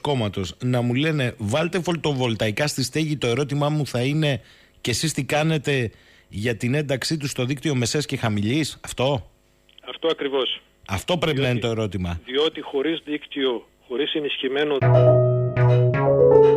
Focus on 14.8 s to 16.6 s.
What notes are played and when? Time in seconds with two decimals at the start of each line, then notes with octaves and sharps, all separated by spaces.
14.81 B2 E5
14.95 D#5
15.07 D#5
15.56 B2
15.94 C#3
16.06 C#5
16.19 B4
16.31 A4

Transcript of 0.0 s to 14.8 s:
κόμματος να μου λένε βάλτε φωτοβολταϊκά στη στέγη το ερώτημά μου θα είναι και εσείς τι κάνετε για την ένταξή τους στο δίκτυο μεσές και χαμηλής αυτό; Αυτό ακριβώς. αυτό πρέπει να είναι το ερώτημα Διότι χωρίς δίκτυο, χωρίς ενισχυμένο